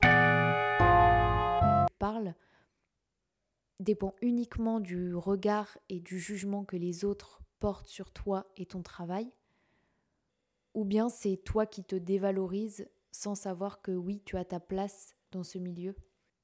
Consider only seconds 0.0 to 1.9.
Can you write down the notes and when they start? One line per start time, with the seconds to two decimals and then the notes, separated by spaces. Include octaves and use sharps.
0.03 A#2 E3 B3 G#4 D5 F#5
0.80 A1 F#2 A2 F3
1.61 F#2 C#3 G#3 E5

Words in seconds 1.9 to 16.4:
parles dépend uniquement du regard et du jugement que les autres portent sur toi et ton travail? Ou bien c'est toi qui te dévalorises sans savoir que oui, tu as ta place dans ce milieu?